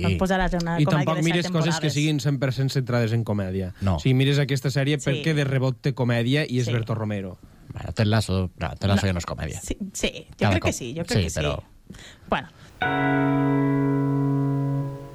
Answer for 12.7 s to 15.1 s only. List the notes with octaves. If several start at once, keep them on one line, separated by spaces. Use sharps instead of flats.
C#3 E4 A#4 F#5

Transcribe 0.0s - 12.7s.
No et posaràs una I tampoc mires coses que temporades. siguin 100% centrades en comèdia. No. O sigui, mires aquesta sèrie Sí. perquè de rebot té comèdia i és Sí. Berto Romero. Bueno, Ted Lasso, no, Ted Lasso No. ja no és comèdia. Sí, sí jo Cada crec que cop. sí, jo crec Sí, que sí. però- Bueno,